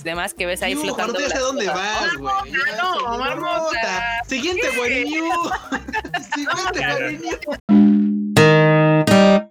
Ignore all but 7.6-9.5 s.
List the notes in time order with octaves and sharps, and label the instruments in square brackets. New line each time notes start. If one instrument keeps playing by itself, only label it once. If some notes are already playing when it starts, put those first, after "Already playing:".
[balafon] G#3 D4 F#4
[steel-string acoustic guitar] D#3
G3 D#4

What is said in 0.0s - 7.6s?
y demás, que ves ahí flotando. ya sé las dónde vas, güey. no, marmota. Siguiente, güey. Siguiente, güey.